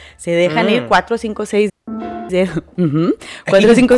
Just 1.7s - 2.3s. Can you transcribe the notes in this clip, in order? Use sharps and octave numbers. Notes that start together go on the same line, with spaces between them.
A3
F4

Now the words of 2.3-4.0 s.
dedos. Cuatro, cinco,